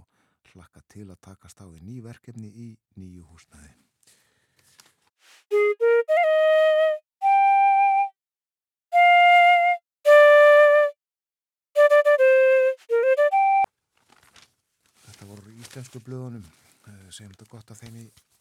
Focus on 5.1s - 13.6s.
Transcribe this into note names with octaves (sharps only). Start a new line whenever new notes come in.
G#4
A#4
D#5
F5
D#5
G5
F5
D5
D5
D5
D5
C5
A#4
C5
D5
G5